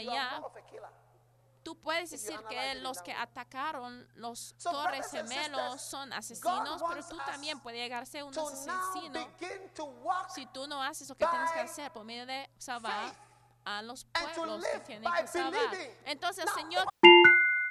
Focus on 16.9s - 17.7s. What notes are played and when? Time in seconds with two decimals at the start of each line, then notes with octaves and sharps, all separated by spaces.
17.03 F4 A5 C7 F7
17.24 F#6 C7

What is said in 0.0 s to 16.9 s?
ya. Tú puedes decir que los que atacaron los So, torres gemelos son asesinos, pero tú también puedes llegar a ser un asesino si tú no haces lo que tienes que hacer por medio de salvar a los pueblos que tienen que salvar. Entonces el Señor